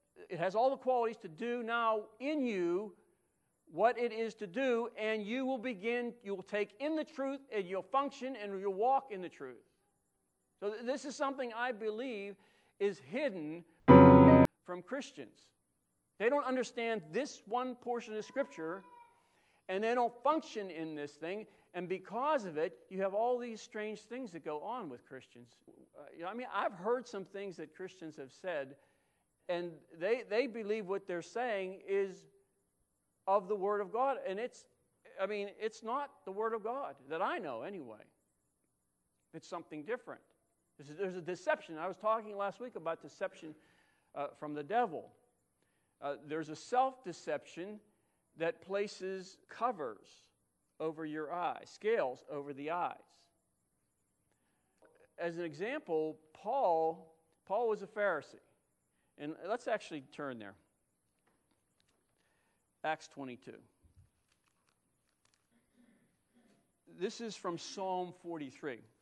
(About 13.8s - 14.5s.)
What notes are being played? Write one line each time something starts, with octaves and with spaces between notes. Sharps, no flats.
F2 C#3 F#3 B4
D#5